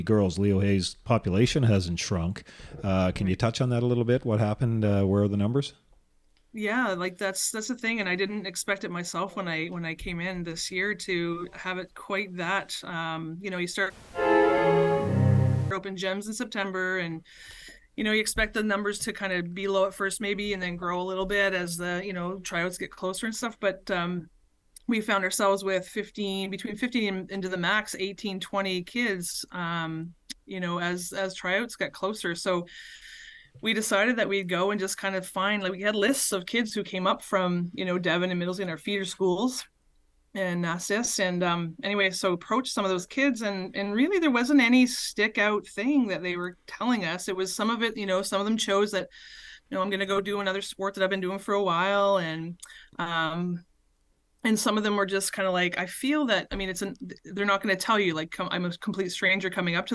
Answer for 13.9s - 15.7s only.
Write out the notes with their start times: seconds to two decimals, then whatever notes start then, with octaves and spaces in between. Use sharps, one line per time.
14.14 E4 F4 G#4 A4 C5 F5
14.51 E3 F4 G#4 C#5
15.02 G2 C3 D#3